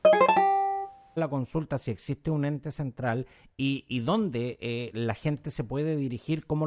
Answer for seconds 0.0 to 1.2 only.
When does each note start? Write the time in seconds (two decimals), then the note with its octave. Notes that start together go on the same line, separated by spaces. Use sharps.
0.05 D#5
0.13 G#4
0.21 C5
0.28 A5
0.36 G4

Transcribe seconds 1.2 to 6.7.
la consulta si existe un ente central y, y dónde la gente se puede dirigir, cómo